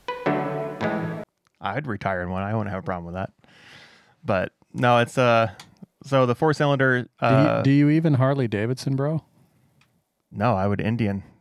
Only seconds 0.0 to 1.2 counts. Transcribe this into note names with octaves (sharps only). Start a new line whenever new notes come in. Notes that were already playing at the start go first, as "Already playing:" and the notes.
B4
D3 F#3 A3
A2 E3 G#3